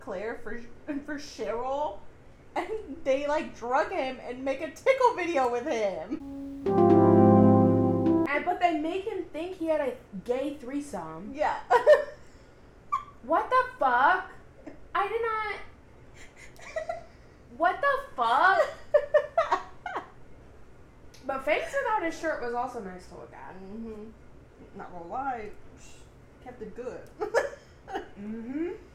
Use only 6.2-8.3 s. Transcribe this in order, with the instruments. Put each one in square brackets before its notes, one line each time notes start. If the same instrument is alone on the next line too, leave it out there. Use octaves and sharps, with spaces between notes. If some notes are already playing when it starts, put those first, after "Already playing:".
Already playing: [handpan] C#4
[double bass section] G#2 F3 G#3 C4 [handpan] G4
[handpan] F4
E4 G4
E4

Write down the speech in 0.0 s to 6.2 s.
Clair for for Cheryl. And they like drug him and make a tickle video with him.